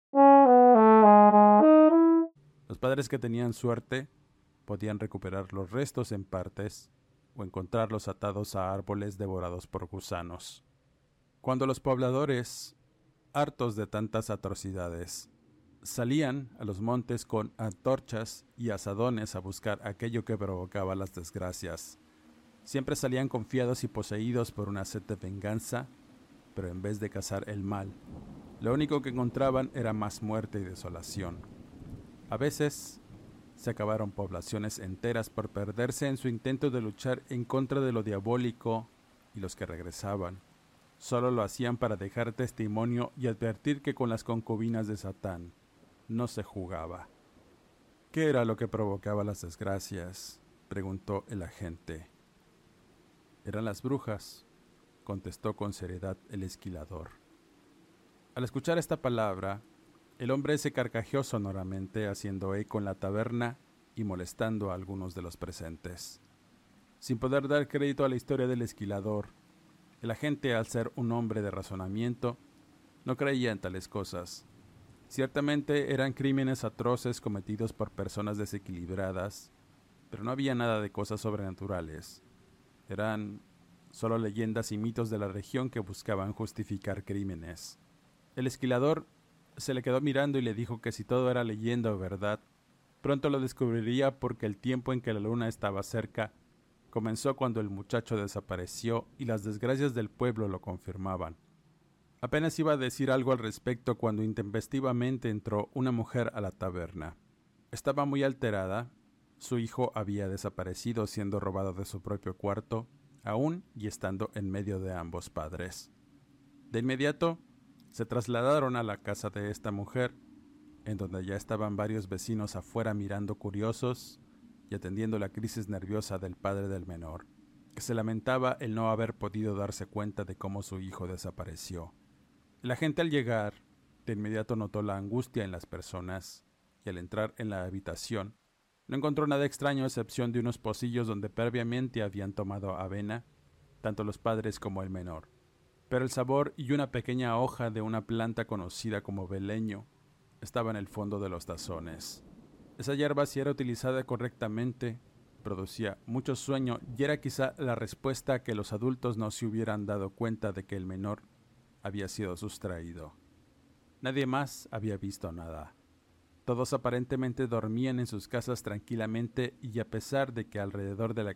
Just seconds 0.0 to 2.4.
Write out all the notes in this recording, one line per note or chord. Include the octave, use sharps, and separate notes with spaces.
C#4
B3
A3
G#3
G#3
D#4
E4